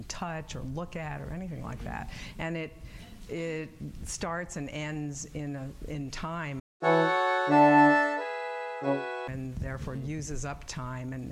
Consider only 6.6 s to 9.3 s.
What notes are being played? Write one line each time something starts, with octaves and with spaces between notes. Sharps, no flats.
E3 F#4 A4 C#5 F#5
D3 D4 A4 E5 A5
G#4 B4 E5
C#3 F#4 B4 E5 G#5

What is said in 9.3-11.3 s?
and therefore mm-hmm. uses up time and